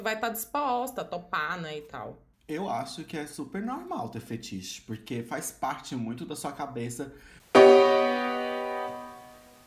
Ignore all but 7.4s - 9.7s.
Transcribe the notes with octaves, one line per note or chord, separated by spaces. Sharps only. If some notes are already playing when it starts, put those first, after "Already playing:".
B3 G4 C#5 D#5